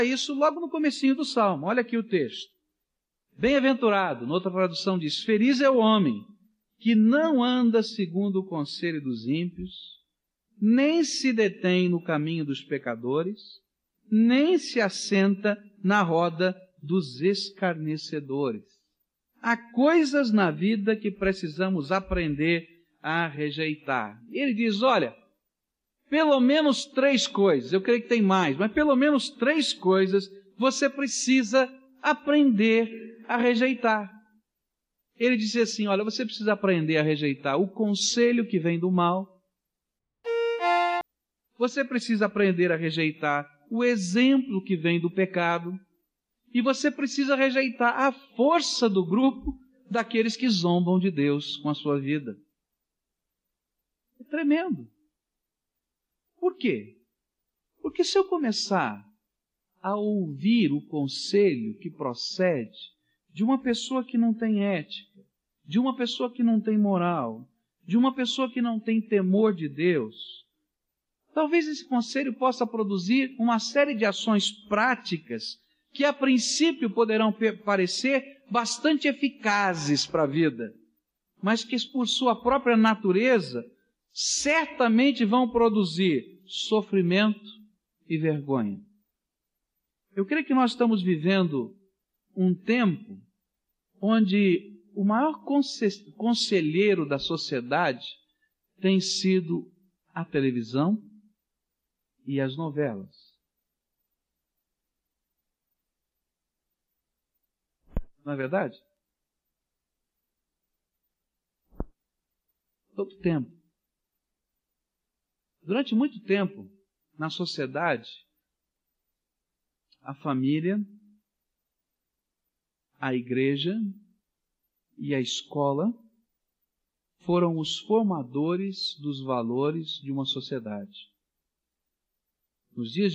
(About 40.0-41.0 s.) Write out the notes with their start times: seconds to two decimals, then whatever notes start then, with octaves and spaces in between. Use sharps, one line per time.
40.25 A#4
40.60 F4 A5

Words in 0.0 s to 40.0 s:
isso logo no comecinho do salmo. Olha aqui o texto. Bem-aventurado, noutra tradução diz: Feliz é o homem que não anda segundo o conselho dos ímpios, nem se detém no caminho dos pecadores, nem se assenta na roda dos escarnecedores. Há coisas na vida que precisamos aprender a rejeitar. Ele diz: olha, pelo menos três coisas, eu creio que tem mais, mas pelo menos três coisas você precisa aprender a rejeitar. Ele disse assim: olha, você precisa aprender a rejeitar o conselho que vem do mal,